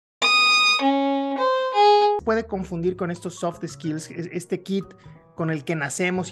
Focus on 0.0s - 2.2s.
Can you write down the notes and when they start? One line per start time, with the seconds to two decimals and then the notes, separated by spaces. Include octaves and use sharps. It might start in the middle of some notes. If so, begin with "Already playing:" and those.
0.22 D#6
0.81 C#4
1.38 C5
1.74 G#4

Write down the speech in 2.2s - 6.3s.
puede confundir con estos soft skills, este kit con el que nacemos